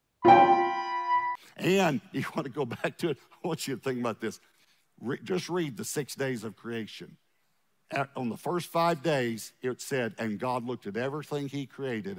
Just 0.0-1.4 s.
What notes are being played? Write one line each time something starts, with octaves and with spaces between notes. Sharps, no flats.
F4 G5 B5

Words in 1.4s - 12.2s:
And you want to go back to it, I want you to think about this. Re- just read the six days of creation. At, on the first five days, it said, and God looked at everything He created